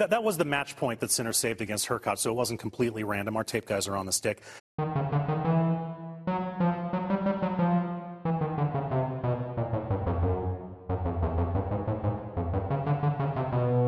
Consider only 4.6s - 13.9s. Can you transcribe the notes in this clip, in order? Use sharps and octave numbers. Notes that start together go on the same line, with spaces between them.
D#3
C#3
D3
D#3
E3
F#3
F3
F#3
G3
G3
F#3
F3
E3
D#3
D3
C#3
C3
B2
A#2
A2
G2
F2
F#2
F#2
F2
E2
F2
G2
G#2
A2
G#2
F2
G2
C#3
D3
D3
C#3
C3
B2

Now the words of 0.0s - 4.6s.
That, that was the match point that Sinner saved against Hurkacz, so it wasn't completely random. Our tape guys are on the stick.